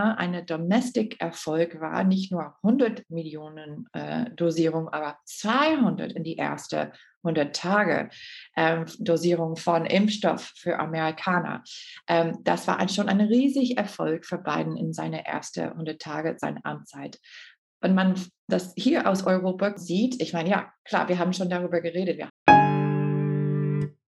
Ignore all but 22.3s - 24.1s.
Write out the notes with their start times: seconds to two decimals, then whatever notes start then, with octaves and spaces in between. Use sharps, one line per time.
22.48 D3 G3 G#5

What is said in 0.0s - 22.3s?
eine Domestic-Erfolg war, nicht nur 100 Millionen äh, Dosierung, aber 200 in die erste 100 Tage ähm, Dosierung von Impfstoff für Amerikaner. Ähm, das war schon ein riesig Erfolg für Biden in seine erste 100 Tage, seine Amtszeit. Wenn man das hier aus Europa sieht, ich meine, ja, klar, wir haben schon darüber geredet, wir